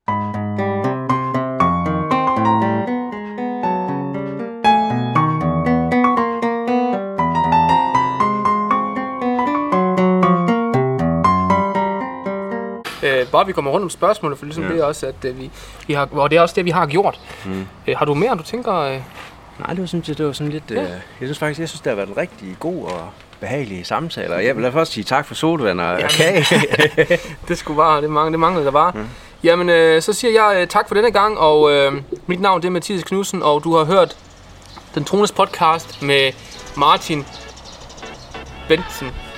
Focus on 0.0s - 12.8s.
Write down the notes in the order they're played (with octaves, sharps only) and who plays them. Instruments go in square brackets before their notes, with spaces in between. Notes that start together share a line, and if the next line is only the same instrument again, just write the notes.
[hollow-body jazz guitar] G#2 [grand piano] B5
[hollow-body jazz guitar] G#2
G3
C3
[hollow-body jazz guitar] C3 [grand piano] C6
[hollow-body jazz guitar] C3
[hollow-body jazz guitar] F2 [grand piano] C#6
[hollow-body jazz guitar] D#3
[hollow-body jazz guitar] C4 [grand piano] C6
[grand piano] C6
[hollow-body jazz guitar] A2
[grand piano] A#5
[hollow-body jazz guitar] G3
B3
G#3
B3
[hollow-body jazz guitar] F#3 [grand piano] A5
[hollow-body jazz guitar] C#3
G3
A#3
[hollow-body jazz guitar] A3 [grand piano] G#5
[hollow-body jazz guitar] B2
[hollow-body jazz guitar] D#3 [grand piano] C#6
[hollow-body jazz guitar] E2
B3
B3
[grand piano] C#6
[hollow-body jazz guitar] A#3 [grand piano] C6
[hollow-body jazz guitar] A#3
B3
G3
[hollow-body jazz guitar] E2 [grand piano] B5
[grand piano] A#5
[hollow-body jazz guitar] E2
[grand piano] A5
[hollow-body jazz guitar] C4 [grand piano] A#5
[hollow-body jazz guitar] C3 [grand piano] B5
[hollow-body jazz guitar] G#3 [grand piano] C6
[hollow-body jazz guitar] G#3 [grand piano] C6
[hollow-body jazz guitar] C4 [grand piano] C#6
[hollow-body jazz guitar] C4
B3
[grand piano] B5
[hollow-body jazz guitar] D4
[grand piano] C#6
[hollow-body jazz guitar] F#3 [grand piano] C6
[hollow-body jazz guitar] F#3
[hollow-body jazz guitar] F3 [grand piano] C#6
[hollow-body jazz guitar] A#3
C3
E2
[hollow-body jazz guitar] F#2 [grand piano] C6
[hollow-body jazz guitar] G3 [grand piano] B5
[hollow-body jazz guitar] G3 [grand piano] A#5
[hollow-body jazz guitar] C4
G3
A#3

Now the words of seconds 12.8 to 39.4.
Øh, bare vi kommer rundt om spørgsmålet, for ligesom ja. Det er også, at øh, vi, vi har, og det er også det, vi har gjort. Mm. Øh, har du mere, du tænker? Øh, Nej, det var, synes jeg, det var sådan lidt... Ja. Øh, jeg synes faktisk, jeg synes, det har været en rigtig god og behagelig samtale. Og jeg vil først sige tak for sodavand og Jamen. kage. det skulle bare, det, manglede, det manglede der bare. Mm. Jamen, øh, så siger jeg øh, tak for denne gang, og øh, mit navn det er Mathias Knudsen, og du har hørt Den Trones podcast med Martin Bentsen.